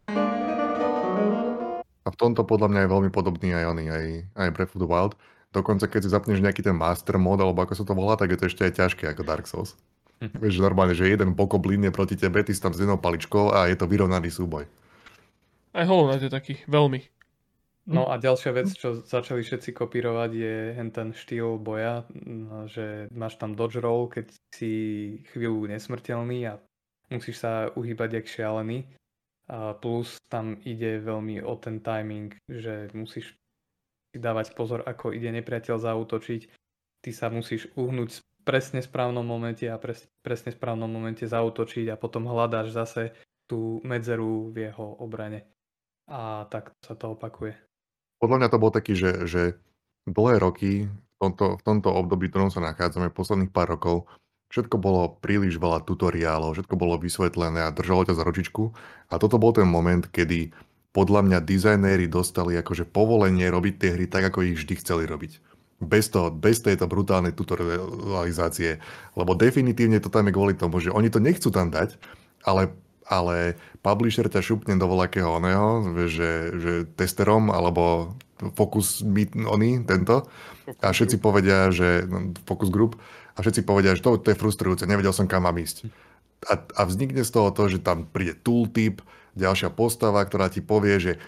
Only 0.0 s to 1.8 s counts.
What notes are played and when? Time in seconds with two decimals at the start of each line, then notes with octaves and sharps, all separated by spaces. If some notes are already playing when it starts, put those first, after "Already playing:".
0.08 G#3
0.16 A#3 D4
0.32 A#3
0.41 B3
0.48 A#3 D#4
0.58 D4
0.63 B3
0.69 D4
0.75 D#4
0.80 B3 D4
0.96 D#4
1.03 F#3
1.16 G#3
1.30 A#3
1.44 B3
1.60 F4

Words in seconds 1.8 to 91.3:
A v tomto podľa mňa je veľmi podobný aj oný, aj, aj Breath of the Wild. Dokonca keď si zapneš nejaký ten master mod, alebo ako sa to volá, tak je to ešte aj ťažké ako Dark Souls. Vieš, že normálne, že jeden bokoblín je proti tebe, ty si tam s jednou paličkou a je to vyrovnaný súboj. Aj Hollow Knight je taký, veľmi. No a ďalšia vec, čo začali všetci kopírovať, je hen ten štýl boja, no, že máš tam dodge roll, keď si chvíľu nesmrteľný a musíš sa uhýbať jak šialený. A plus tam ide veľmi o ten timing, že musíš si dávať pozor, ako ide nepriateľ zautočiť. Ty sa musíš uhnúť presne správnom momente a pres, presne správnom momente zautočiť a potom hľadáš zase tú medzeru v jeho obrane. A tak sa to opakuje. Podľa mňa to bol taký, že, že dlhé roky v tomto, v tomto období, v ktorom sa nachádzame, posledných pár rokov, všetko bolo príliš veľa tutoriálov, všetko bolo vysvetlené a držalo ťa za ručičku. A toto bol ten moment, kedy podľa mňa dizajnéri dostali akože povolenie robiť tie hry tak, ako ich vždy chceli robiť. Bez, toho, bez tejto brutálnej tutorializácie. Lebo definitívne to tam je kvôli tomu, že oni to nechcú tam dať, ale, ale publisher ťa šupne do voľakého oného, že, že testerom alebo focus meet oný, tento. A všetci povedia, že no, focus group, a všetci povedia, že to, to je frustrujúce, nevedel som kam mám ísť. A, a vznikne z toho to, že tam príde tooltip, ďalšia postava, ktorá ti povie, že